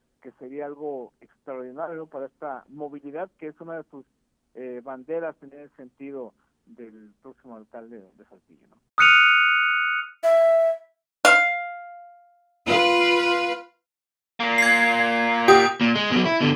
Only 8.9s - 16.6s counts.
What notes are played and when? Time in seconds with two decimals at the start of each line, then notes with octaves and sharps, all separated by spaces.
8.98 D#6 F6 F#6 C#7 D#7 F7
10.23 E5
11.25 F5
12.66 F4 B4
14.40 A#2 A#3
14.58 G#6 C7
15.48 G4 D#6
15.81 A#2
15.95 G#3
16.11 B2 F#3
16.25 E4
16.41 B2 D3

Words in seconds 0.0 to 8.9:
que sería algo extraordinario para esta movilidad, que es una de sus eh, banderas en ese sentido del próximo alcalde de Saltillo, ¿no?